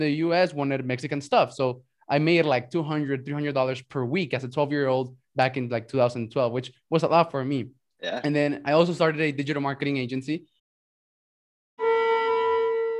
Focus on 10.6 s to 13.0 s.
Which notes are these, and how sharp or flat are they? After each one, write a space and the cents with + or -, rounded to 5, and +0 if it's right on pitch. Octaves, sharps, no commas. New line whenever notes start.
A#4 -45 B5 -5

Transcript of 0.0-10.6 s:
the US wanted Mexican stuff. So I made like 200 $300 per week as a 12 year old back in like 2012, which was a lot for me. Yeah. And then I also started a digital marketing agency.